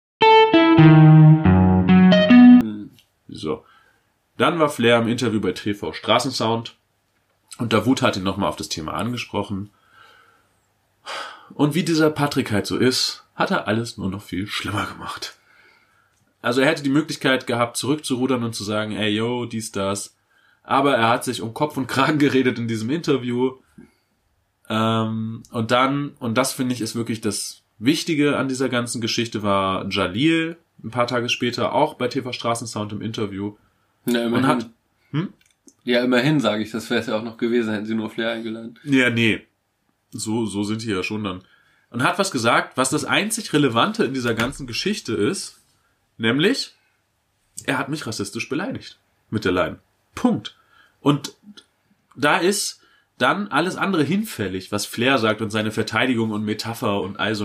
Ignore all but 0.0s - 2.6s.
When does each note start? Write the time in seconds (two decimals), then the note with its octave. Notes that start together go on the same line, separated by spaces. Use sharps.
0.22 A4
0.54 E4
0.78 D#3
1.45 F#2
1.89 F#3
2.12 D#5
2.30 B3